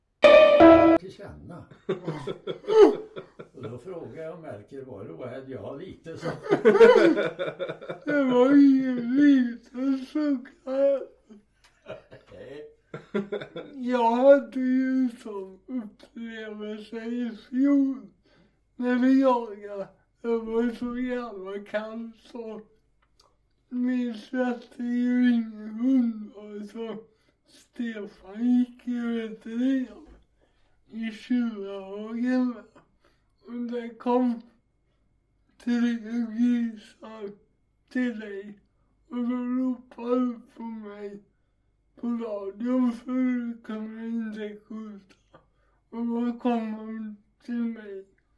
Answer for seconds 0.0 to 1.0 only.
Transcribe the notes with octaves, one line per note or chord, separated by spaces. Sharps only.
D5 D#5
E4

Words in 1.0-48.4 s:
till känna. Och då frågade jag Melker, var du rädd? Ja, lite så. Det var ingen liten sugga. Jag hade ju som upplevelse i fjol när vi jagade. Det var så jävla kallt så min släppte ju ingen hundar så Stefan gick ju ett rev i tjurhagen och det kom tre grisar till dig och de ropade på mig på radion för du kunde inte skjuta. Och då kom de till mig,